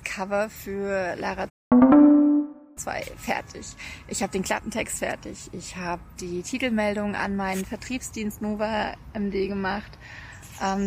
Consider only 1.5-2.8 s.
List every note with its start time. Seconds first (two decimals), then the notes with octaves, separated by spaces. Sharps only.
1.72 B3
1.82 C4
1.92 D4